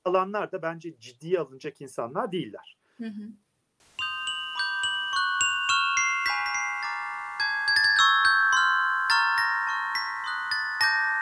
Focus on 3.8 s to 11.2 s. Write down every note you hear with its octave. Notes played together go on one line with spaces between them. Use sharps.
C6 D#6 G6 F7
F#7
B5 D6 G6
F#7
C#6 F#6
F7
C#6 F6 E7
C7
G#5 B5 D6 G6 B6
B6
C7
A#5 D6 F6 A6
A5 D6 G6 G#6
G#6
A6
G#6
C#6 E6 G6
G6
C6 F6
A#5 C#6 F6 A6
A#6
A5 C#6 F6
B6
C6 D#6 F#6
A6
A5 D6 G6 A#6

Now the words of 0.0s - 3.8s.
alanlar da bence ciddiye alınacak insanlar değiller. Hı hı.